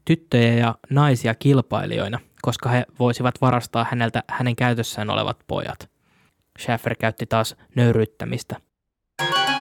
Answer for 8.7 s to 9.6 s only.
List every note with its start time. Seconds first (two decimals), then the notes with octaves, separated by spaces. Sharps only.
9.19 D#3 F3 G#6
9.32 G4 C#5 F#6
9.47 C#4 G#5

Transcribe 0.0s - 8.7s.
tyttöjä ja naisia kilpailijoina, koska he voisivat varastaa häneltä hänen käytössään olevat pojat. Schaffer käytti taas nöyryyttämistä